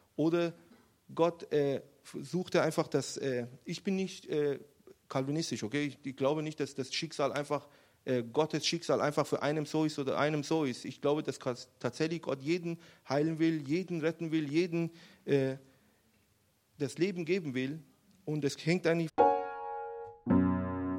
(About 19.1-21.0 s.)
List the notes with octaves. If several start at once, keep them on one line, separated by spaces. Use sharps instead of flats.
A#4 C#5 F#5 G#5
F#2 B2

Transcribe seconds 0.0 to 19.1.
Oder Gott äh, suchte einfach das, äh, ich bin nicht äh, kalvinistisch, okay? Ich, ich, glaube nicht, dass das Schicksal einfach, äh, Gottes Schicksal einfach für einem so ist oder einem so ist. Ich glaube, dass tatsächlich Gott jeden heilen will, jeden retten will, jeden äh, das Leben geben will. Und es hängt eigentlich